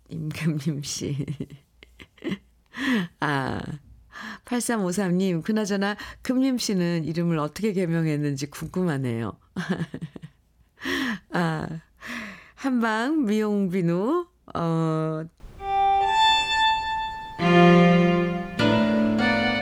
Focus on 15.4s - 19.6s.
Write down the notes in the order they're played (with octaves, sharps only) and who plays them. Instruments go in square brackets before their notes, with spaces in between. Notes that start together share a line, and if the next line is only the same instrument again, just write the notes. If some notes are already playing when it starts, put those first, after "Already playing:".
[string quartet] G4
A5
[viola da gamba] F3 G3 F4
[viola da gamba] A2 [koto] D4 A#4 B4
[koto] A#3 [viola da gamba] B3 [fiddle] D5 F#5